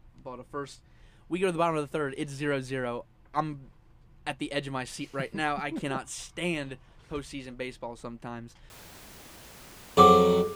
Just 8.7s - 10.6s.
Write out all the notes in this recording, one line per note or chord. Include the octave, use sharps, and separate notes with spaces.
F2 F#3 G#4 D6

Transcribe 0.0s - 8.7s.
ball to first. We go to the bottom of the third. It's 0-0. I'm at the edge of my seat right now. I cannot stand postseason baseball sometimes,